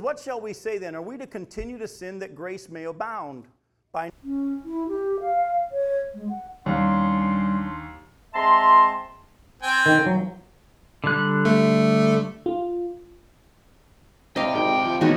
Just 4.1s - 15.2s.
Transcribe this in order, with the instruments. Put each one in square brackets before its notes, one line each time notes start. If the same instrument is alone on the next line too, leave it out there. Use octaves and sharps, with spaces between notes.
[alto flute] C#4
E4
G4
F5
C#5
G#3
F#5
[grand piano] D#2 [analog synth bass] G3 [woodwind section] C#4 D4 C6
[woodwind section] G#3 C4 E5 A5 A#5 C6
[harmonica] C4 G5 G#5
[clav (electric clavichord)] D#3
F#3
[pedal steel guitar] D3 G3 F#6
[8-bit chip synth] A3
[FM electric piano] F4
[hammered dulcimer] C3 E4 D5 [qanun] D#5 F5 [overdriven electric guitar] G5
[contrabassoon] G#1 [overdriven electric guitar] D2 G5
[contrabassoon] F3
[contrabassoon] E2 [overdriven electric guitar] D#3 [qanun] D#4 F#4 C#5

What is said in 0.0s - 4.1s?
What shall we say then? Are we to continue to sin that grace may abound? By